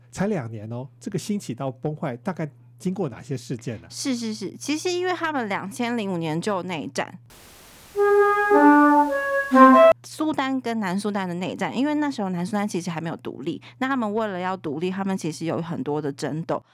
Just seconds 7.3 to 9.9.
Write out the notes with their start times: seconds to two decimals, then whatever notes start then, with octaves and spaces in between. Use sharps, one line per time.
7.95 G#4
8.14 G#4
8.52 D4
9.07 C#5
9.51 C4
9.73 E5